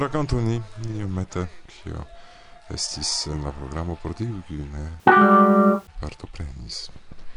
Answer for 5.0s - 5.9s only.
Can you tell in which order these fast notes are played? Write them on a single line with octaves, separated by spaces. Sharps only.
F#4 G4 G#3 G3